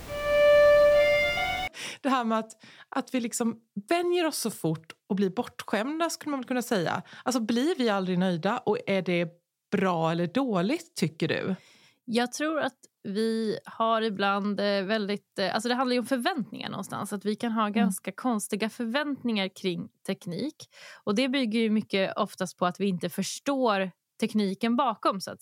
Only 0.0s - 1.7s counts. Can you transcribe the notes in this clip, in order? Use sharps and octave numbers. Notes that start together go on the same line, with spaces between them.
D5
F5
F#5